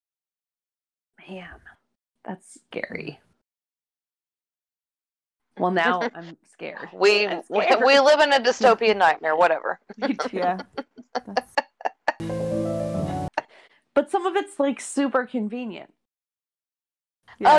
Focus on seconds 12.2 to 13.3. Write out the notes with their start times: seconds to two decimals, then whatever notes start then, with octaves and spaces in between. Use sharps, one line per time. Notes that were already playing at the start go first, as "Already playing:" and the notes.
Already playing: A2 E3
12.29 C5
12.40 C5
12.51 A2 E3 D5
12.65 E5
12.80 D5
12.94 F#2 D3 E5
13.09 F#5